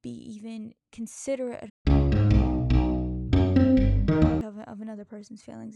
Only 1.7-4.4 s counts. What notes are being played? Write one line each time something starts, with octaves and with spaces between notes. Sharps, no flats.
C#2
G#2
B1
B1
F#2
C4
G1
D#3
D#2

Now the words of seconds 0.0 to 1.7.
be even considerate